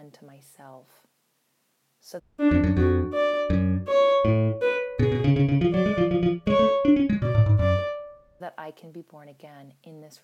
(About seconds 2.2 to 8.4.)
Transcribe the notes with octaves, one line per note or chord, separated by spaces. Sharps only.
D4
F2
F#2
F2 F#4
D5
F#2
C#5
A2
B4
B2 G#4
B2
C#3
C#3
C#3
F3
F#3 D5
G#3
F3
F3
F3
G#3 C#5
A3
D4
C#4
G#3
B2 D5
A2
G#2
F#2 D5